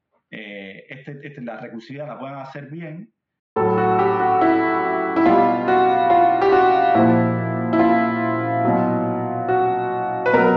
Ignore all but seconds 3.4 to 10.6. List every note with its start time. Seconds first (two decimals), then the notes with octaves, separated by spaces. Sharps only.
3.56 A2 F#3 A4
3.78 F#4
3.99 G4
4.20 F#4
4.41 E4
5.16 E4
5.26 B2 G3 F4
5.68 F#4
6.10 F4
6.42 G4
6.52 F#4
6.95 A#2 F3 E4
7.73 E4
7.79 F4
8.64 B2 F#3
9.49 F#4
10.26 B4
10.33 B2 F#3 A#4